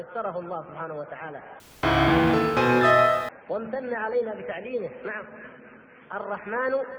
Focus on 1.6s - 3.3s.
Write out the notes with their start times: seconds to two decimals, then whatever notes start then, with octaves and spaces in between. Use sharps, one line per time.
1.83 C#2 G#2 E4
2.07 D#2 E3
2.33 A4
2.56 B2 C5 G#5 D#7
2.81 D#5 E5 D#6 E6 A6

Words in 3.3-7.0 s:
وامتن علينا بتعليمه. نعم. الرحمن